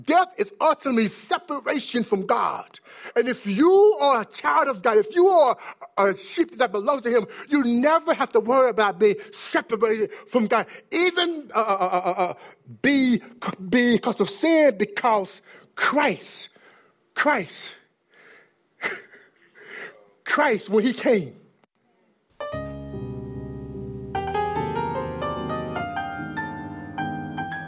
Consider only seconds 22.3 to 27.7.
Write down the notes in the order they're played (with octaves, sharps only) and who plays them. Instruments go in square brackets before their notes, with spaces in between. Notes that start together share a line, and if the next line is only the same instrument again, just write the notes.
[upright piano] D5
[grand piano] C#2 [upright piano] D#5
[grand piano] B2 G3
C#2
B2 G3
[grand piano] E2 [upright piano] G4 G5
[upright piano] G5
G#4 G#5
[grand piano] C3 D#3 F#3 A#3 [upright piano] A4 A5
[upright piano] A#4 A#5
[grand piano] E2 [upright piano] C5 C6
[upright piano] D5 D6
[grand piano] C3 D#3 F#3 A#3
[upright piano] D#5 D#6
[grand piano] G2 [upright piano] F5 F6
[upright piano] G5 G6
[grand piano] D#3 G#3 B3 D#4
[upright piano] A5 A6
[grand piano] G2
[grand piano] D#3 G#3 B3 D#4 [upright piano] G5 G6
[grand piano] E3 [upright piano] G5 G6
[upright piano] G#6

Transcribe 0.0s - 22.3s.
Death is ultimately separation from God. And if you are a child of God, if you are a sheep that belongs to Him, you never have to worry about being separated from God. Even uh, uh, uh, uh, uh be, be because of sin, because Christ, Christ, Christ, when He came